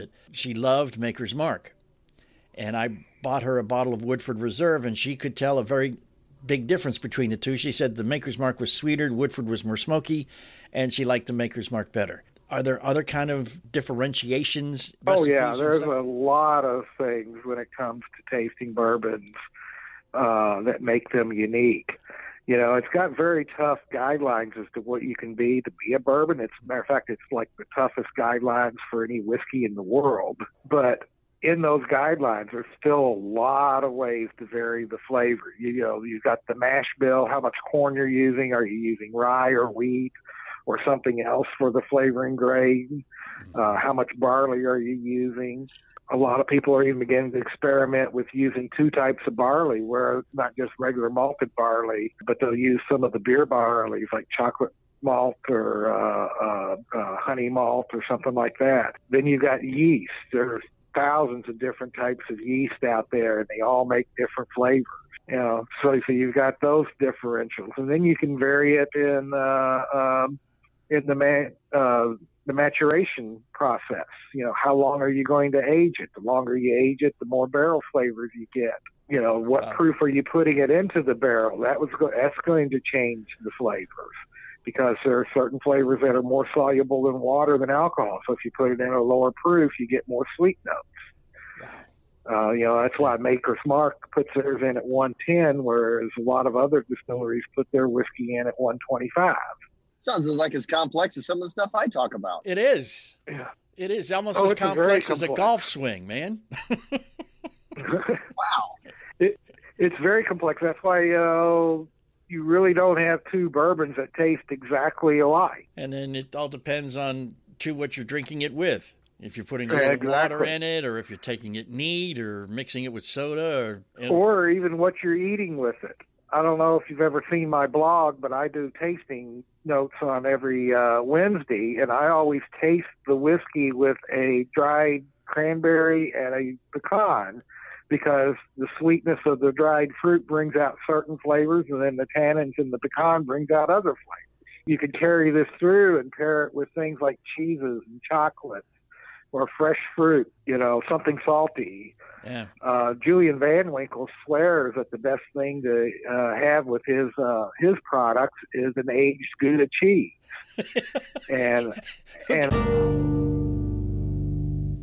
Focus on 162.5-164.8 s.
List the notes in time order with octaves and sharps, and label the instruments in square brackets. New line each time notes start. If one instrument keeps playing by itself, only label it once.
[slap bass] G1 D2 [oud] A#2 D4 A#4